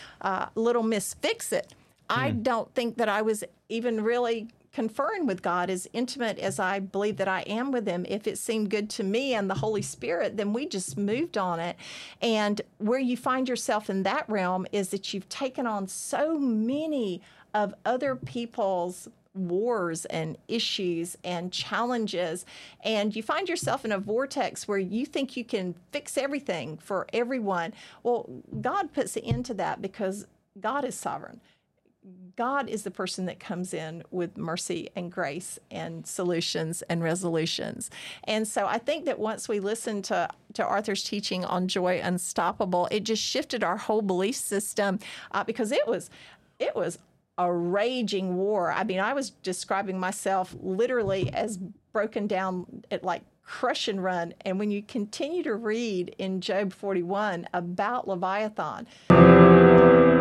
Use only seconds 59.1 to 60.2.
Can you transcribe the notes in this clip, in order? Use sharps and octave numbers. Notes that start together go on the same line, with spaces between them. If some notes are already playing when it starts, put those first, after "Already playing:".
Already playing: E2 C3 E3 F3 B3